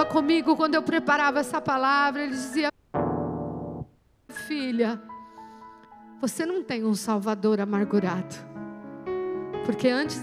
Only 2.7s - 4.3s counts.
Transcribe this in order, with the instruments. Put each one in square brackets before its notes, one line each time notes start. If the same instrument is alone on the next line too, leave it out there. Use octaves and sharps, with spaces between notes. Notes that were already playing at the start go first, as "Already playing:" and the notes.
[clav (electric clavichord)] E2 A#2 D3 F#3